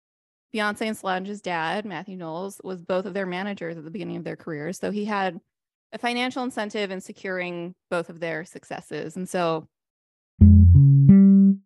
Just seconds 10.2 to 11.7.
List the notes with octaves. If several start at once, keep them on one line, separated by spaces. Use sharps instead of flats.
F2 G#3
C#3
G3